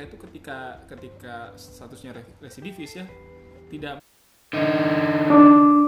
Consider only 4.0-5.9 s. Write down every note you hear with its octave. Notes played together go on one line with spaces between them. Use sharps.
D3 D#4
D4 D6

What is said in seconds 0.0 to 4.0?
itu ketika ketika statusnya re- residivis ya tidak